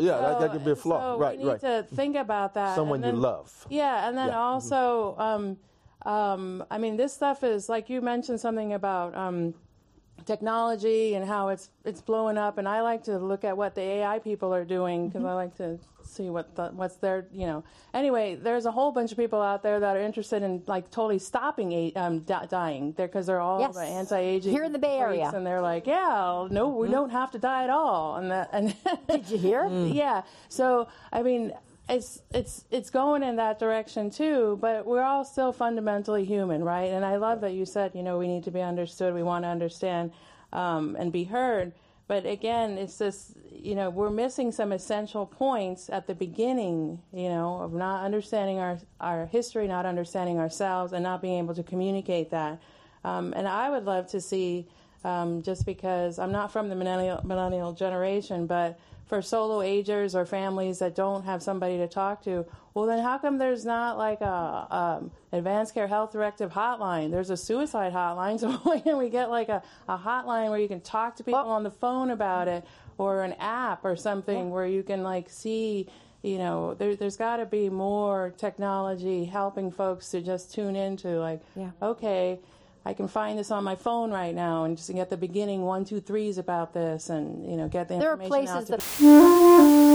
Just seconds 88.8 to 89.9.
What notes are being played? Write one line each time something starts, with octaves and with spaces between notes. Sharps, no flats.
D4
F4
F4
D4